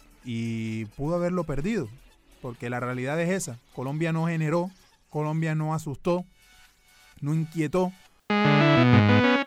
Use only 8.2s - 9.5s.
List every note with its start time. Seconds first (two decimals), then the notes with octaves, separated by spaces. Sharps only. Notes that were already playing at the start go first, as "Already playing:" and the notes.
8.30 G#3
8.45 D3
8.60 E4
8.77 B2
8.93 G#2
9.09 B3
9.24 C#4